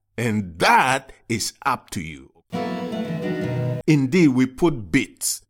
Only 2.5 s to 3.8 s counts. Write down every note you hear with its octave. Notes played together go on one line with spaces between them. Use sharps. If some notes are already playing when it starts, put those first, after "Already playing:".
F#3 A#3 B3 E4 A4 C#5
G3 A3 F#5
D3 E3
G3 D4 D#4 F#4
B2 D#3